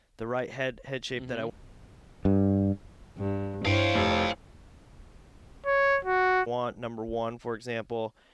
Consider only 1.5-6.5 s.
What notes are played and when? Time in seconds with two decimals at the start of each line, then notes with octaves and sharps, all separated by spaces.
2.25 G2
3.18 G2
3.65 G2 E4 C5 C#5 F5 G5
3.95 F1
5.66 C#5
6.05 F#4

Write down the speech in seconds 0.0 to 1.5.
the right head head shape that I Mhm.